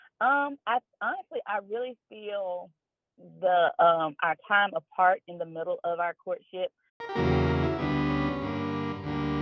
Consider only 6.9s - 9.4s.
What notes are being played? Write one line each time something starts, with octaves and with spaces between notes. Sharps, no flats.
A#4
G4
E2 C#3 F#3 A#3 A#4
G4
A#4
E4
D2 D3 G3 B3
C#4
G2 D3 A#3
D2 D3 G3 A#3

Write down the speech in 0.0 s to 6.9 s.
Um, I honestly, I really feel the um our time apart in the middle of our courtship